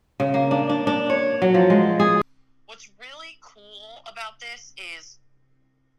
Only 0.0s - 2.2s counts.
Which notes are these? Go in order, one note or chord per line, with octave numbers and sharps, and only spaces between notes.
C#3
A#3
D4
D4
D4
C#5
F#3
F3
G#3
G#4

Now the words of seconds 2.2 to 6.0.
What's really cool about this is